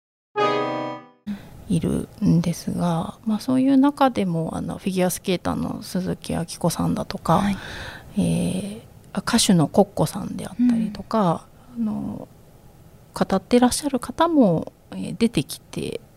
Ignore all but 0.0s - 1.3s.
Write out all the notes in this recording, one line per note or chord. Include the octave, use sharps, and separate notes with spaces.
C3 D#3 G3 B3 G#4